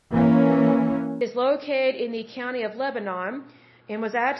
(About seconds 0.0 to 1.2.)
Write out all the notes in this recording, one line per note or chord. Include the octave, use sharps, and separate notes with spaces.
E3 A#3 C#4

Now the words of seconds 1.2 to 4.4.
is located in the county of Lebanon and was added